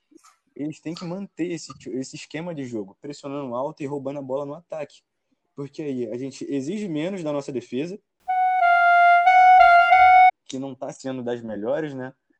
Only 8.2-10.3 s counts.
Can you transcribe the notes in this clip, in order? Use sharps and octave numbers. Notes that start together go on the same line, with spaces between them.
F#5
F5
F#5
F5
F#5